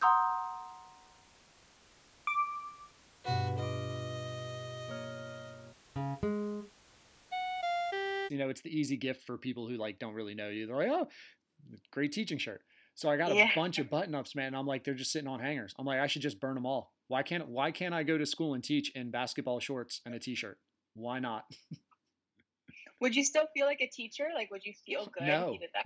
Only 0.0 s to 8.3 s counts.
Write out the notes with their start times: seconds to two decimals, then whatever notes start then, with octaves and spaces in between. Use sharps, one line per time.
0.01 F#5 A#5 C6 D#6 E6 G6
2.27 D6
3.25 G2 B2 F#4 B4
3.59 F4 D#5 D6
4.88 A#3 C#5 F6
5.96 C#3
6.23 G#3
7.32 F#5
7.63 F5
7.92 G4